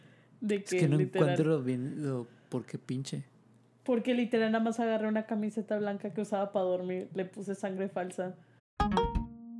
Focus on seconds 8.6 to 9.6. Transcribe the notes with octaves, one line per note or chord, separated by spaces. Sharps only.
G#3 G#4
F#3
A#4
A#3
A#3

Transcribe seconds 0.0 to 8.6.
De Es que, que no literal. encuentro bien lo, por qué pinche. Porque literal nada más agarré una camiseta blanca que usaba para dormir, le puse sangre falsa